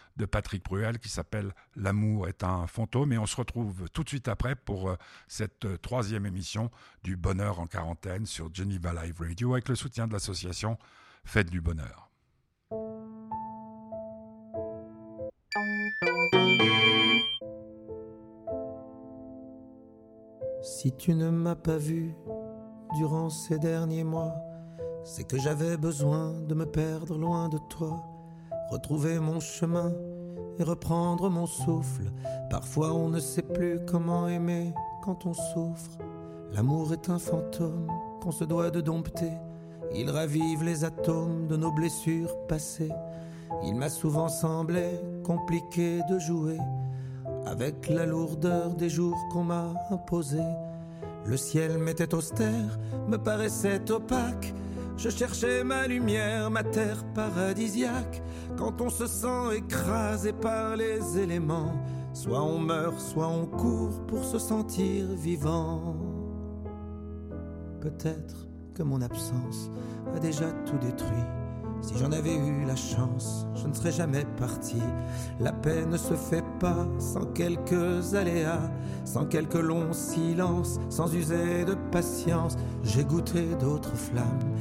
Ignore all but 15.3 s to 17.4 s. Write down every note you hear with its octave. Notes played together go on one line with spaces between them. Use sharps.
G#3 A6 D7
F3 B4 D7
C3 F#3 A#3 G7
A2